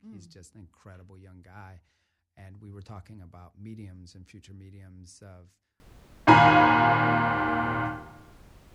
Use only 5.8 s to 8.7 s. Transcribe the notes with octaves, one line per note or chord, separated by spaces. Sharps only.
G#1 D#2 A#2 G#5 A#5 B5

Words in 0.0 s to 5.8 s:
He's just an incredible young guy. And we were talking about mediums and future mediums of